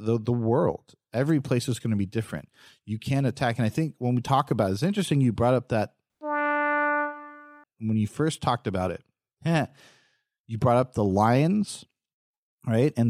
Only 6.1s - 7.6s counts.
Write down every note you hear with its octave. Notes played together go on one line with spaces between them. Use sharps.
D4